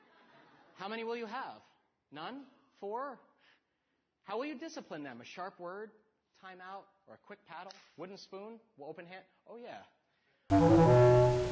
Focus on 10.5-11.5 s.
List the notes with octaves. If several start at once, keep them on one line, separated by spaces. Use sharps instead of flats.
G2
E3
A2
E3
B2